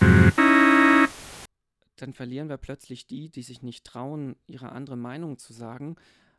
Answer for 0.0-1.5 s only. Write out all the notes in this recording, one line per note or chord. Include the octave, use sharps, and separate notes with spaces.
F2 G#2 C3 F#3
C#4 D#4 E4 A#5